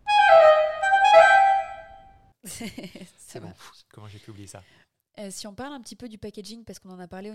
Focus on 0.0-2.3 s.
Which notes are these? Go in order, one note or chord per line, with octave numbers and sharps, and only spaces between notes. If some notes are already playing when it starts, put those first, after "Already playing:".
G#5
G5
E5
D#5
G5
G5
G#5
E5
G5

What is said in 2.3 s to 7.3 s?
c'est bon. Comment j'ai pu oublier ça? Euh, Si on parle un petit peu du packaging, parce qu'on en a parlé au